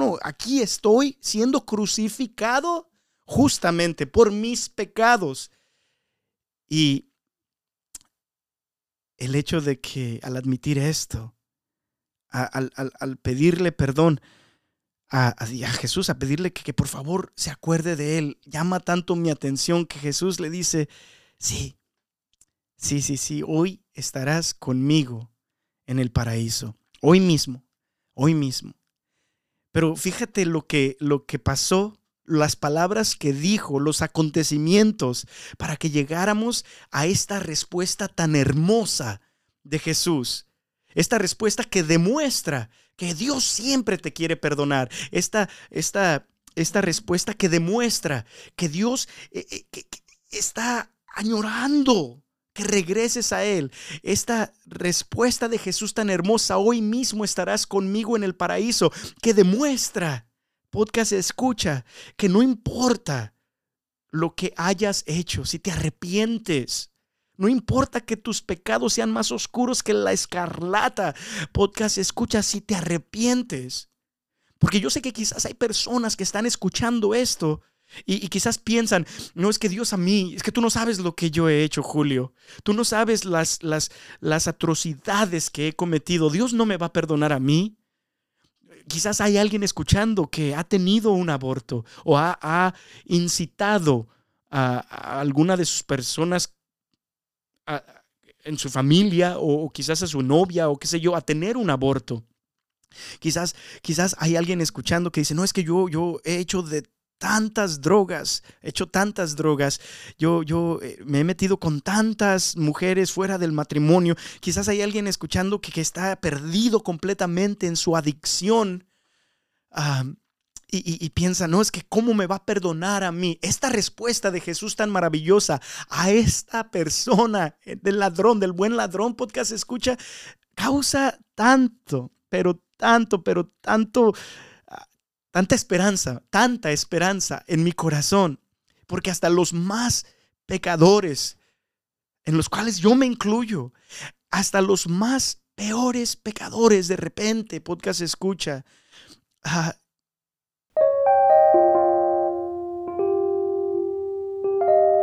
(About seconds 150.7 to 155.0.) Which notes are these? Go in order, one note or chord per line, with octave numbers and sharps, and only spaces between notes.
D#5
C#5
G5
D#5
F4
F4
F4
G4
G4
F5
D#5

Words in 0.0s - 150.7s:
no, aquí estoy siendo crucificado justamente por mis pecados. Y el hecho de que al admitir esto, al, pedirle perdón a, Jesús, a pedirle que, que, por favor se acuerde de él, llama tanto mi atención que Jesús le dice, sí, sí, sí, sí, hoy estarás conmigo en el paraíso, hoy mismo, hoy mismo. Pero fíjate lo que, lo que pasó las palabras que dijo, los acontecimientos, para que llegáramos a esta respuesta tan hermosa de Jesús. Esta respuesta que demuestra que Dios siempre te quiere perdonar. Esta, esta, esta respuesta que demuestra que Dios eh, eh, está añorando que regreses a Él. Esta respuesta de Jesús tan hermosa, hoy mismo estarás conmigo en el paraíso, que demuestra podcast escucha que no importa lo que hayas hecho, si te arrepientes, no importa que tus pecados sean más oscuros que la escarlata, podcast escucha si te arrepientes. Porque yo sé que quizás hay personas que están escuchando esto y, quizás piensan, no es que Dios a mí, es que tú no sabes lo que yo he hecho, Julio. Tú no sabes las, las, las atrocidades que he cometido. Dios no me va a perdonar a mí quizás hay alguien escuchando que ha tenido un aborto o ha, incitado a, alguna de sus personas en su familia o, quizás a su novia o qué sé yo a tener un aborto. Quizás, quizás hay alguien escuchando que dice, no, es que yo, yo he hecho de tantas drogas, he hecho tantas drogas, yo, yo eh, me he metido con tantas mujeres fuera del matrimonio. Quizás hay alguien escuchando que, está perdido completamente en su adicción y, y, piensa, no, es que cómo me va a perdonar a mí. Esta respuesta de Jesús tan maravillosa a esta persona, eh, del ladrón, del buen ladrón, podcast escucha, causa tanto, pero tanto, pero tanto tanta esperanza, tanta esperanza en mi corazón, porque hasta los más pecadores, en los cuales yo me incluyo, hasta los más peores pecadores de repente, podcast escucha, ah,